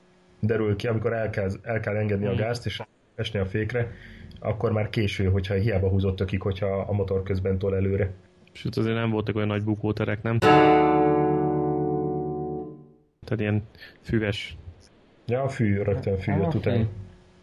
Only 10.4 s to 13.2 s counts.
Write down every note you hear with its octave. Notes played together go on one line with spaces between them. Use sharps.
D#2 D3 F#3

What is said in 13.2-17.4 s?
Tehát ilyen füves. Ja, a fű, rögtön fű jött után.